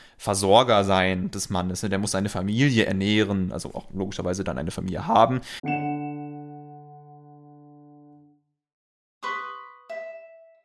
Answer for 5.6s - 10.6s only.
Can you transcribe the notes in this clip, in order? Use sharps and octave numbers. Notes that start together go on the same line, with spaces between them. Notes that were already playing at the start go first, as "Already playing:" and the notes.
D3 F#5 C#7 E7
B4 C6 C#6 D#6
E5